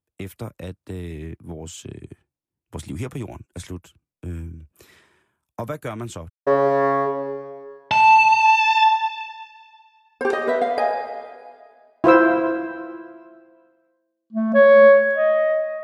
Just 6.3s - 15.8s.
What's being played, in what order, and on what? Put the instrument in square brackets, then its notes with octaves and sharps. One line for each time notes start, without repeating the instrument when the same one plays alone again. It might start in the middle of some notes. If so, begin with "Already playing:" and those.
[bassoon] C#3
[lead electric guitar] A5
[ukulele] G4 C5
D#5
B4 E5
F5
D#5 G#5
[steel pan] E4 F4 C5 E6
[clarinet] A3
C#5
D#5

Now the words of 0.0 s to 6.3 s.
efter at øh, vores, øh, vores liv her på jorden er slut. Øh, og hvad gør man så?